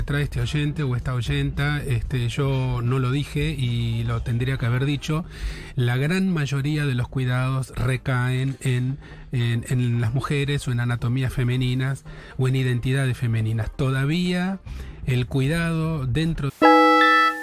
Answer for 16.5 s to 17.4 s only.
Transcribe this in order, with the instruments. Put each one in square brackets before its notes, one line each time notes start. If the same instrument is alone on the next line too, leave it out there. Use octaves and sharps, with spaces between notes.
[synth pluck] D#4 B4 G#5 [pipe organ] E5
[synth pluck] A6